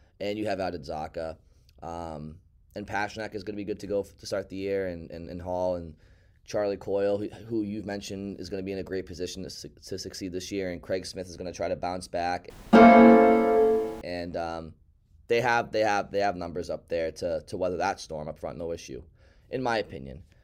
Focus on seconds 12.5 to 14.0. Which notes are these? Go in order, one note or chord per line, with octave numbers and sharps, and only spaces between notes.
A#3 C#4 E4 A4 C5 F5